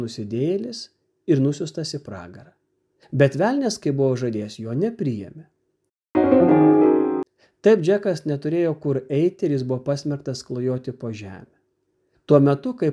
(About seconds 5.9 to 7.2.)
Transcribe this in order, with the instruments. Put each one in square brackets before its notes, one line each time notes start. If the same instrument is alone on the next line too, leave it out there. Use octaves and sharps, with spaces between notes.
[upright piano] D#4 [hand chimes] F#4 C#5 F#5
[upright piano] C#4
C4
F3
[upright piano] D#3 [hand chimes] D#4 G#4 D#5 G#5
[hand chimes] C#4 F#4 A#4